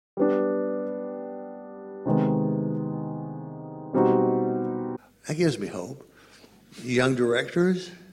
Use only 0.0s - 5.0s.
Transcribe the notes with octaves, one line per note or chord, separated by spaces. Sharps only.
G3 B3 D4
C3 D#3 G#3 B3
B2 G3 C4 D#4 F#4